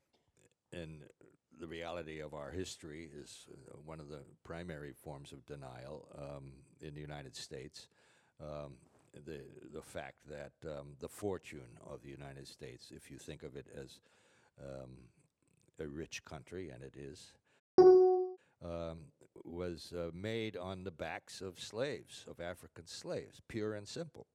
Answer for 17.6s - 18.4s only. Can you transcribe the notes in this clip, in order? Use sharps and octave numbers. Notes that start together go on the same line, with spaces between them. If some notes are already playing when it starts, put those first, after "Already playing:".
F#4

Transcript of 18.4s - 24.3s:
um, was uh, made on the backs of slaves, of African slaves, pure and simple.